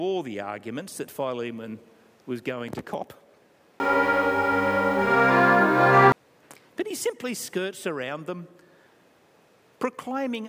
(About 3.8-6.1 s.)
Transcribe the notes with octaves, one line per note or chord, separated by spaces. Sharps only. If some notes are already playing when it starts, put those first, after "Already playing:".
Already playing: G2 G3 C#4 A#4
G2 G3 C#4
C3 G3 A#3 A#4
F4
C3 G3 A#3 D#4
F4
G4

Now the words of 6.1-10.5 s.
But he simply skirts around them, proclaiming